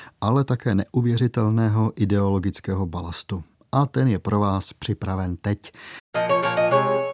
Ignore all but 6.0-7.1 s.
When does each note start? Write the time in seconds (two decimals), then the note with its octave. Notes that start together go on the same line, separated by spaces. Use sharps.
6.14 A#2 F3 D#5
6.29 C#5
6.42 A#2 F3 C#5
6.57 D#5
6.71 C3 F3 G#3 C#5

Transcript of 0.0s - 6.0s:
ale také neuvěřitelného ideologického balastu. A ten je pro vás připraven teď.